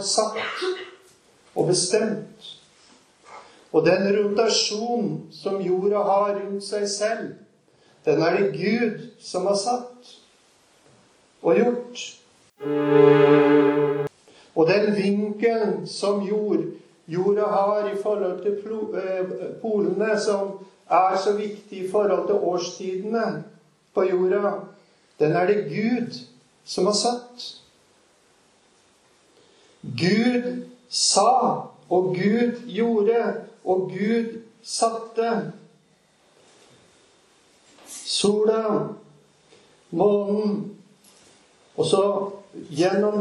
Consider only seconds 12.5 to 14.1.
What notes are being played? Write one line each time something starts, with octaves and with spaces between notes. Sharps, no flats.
D3 G#4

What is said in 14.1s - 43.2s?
Og den vinkelen som jord, jorda har i forhold til eh, polene, som er så viktig i forhold til årstidene på jorda, den er det Gud som har satt. Gud sa, og Gud gjorde, og Gud satte. Sola, månen Og så gjennom